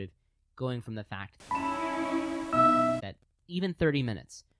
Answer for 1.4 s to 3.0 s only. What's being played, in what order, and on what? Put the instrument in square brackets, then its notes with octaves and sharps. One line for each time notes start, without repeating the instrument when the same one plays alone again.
[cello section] C#4 D#4 E4 [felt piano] A5 E7 [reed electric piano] B5
[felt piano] B1 [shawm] E5 [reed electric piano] E6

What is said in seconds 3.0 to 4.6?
that even 30 minutes